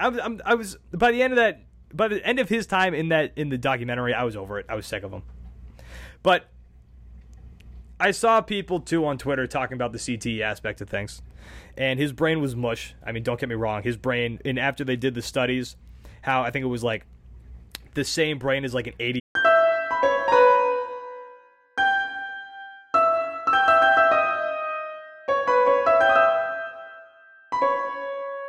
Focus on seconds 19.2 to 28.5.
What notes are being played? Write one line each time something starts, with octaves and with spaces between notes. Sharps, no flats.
G6
E5 E6
B5
C#5 C#6
A#5
B4 B5
G5 G6
E5 E6
E6
G5 G6
E5 E6
G5 G6
E5 E6
D#5 D#6
C#5 C#6
B4 B5
C#5 C#6
E5 E6
G5 G6
D#6
E5 E6
B5
C#5 C#6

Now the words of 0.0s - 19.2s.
I was I'm, I was by the end of that by the end of his time in that in the documentary, I was over it. I was sick of him. But I saw people too on Twitter talking about the CTE aspect of things, and his brain was mush. I mean, don't get me wrong, his brain. And after they did the studies, how I think it was like the same brain as like an 80